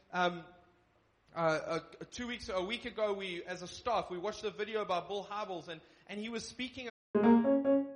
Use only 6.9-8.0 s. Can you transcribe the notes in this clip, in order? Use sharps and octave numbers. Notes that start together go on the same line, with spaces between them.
G#3
A#3
C#4
C#4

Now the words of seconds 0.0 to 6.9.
um, uh, uh, two weeks, a week ago, we, as a staff, we watched a video about Bill Hybels, and, and he was speaking